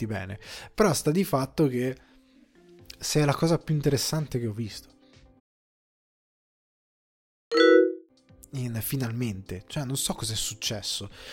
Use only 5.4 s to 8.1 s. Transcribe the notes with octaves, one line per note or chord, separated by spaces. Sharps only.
E4 F#4 A#4 B4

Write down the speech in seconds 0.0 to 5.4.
bene. Però sta di fatto che se è la cosa più interessante che ho visto.